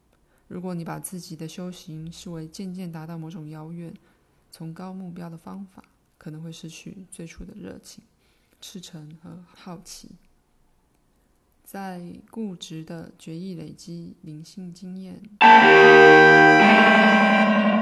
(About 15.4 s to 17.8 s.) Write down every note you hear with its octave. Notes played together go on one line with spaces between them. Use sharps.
A#3 G5 A5 B5
D#2 G4
G#3 A3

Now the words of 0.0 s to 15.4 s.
如果你把自己的修行视为渐渐达到某种遥远、崇高目标的方法，可能会失去最初的热情、赤诚和好奇。在固执的决意累积灵性经验，